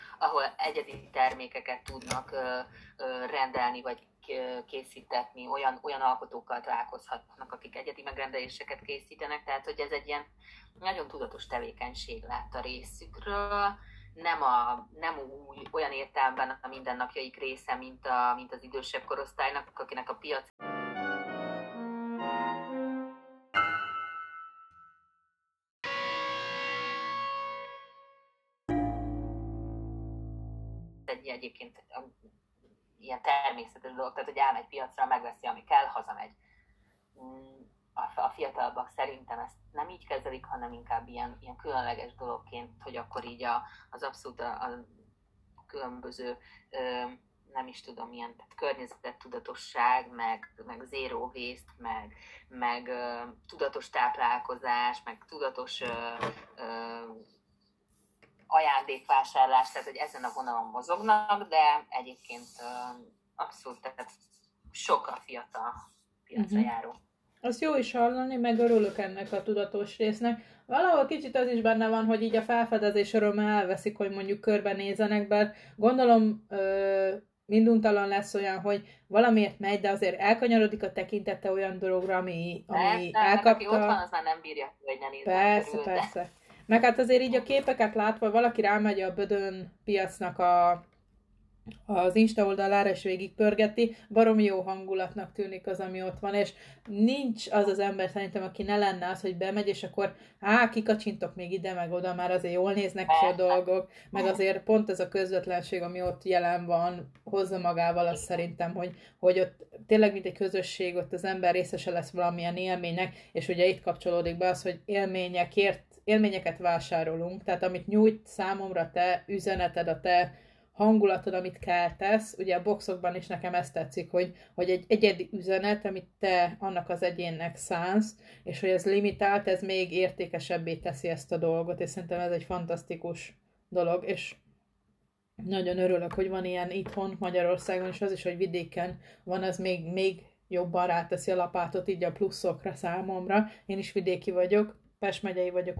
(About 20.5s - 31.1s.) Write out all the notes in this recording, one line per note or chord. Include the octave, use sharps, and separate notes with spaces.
D2 B2 D#3 G3 D5 F5
G2 C#3 C#4 F#5
A#1 A2 C3 D#4 F#4 D#5
A#3
E2 G#3 F4 C#5 A#5
C4
E6 F#6 C7 F7
B4 C#5
A1 D4 F4 F5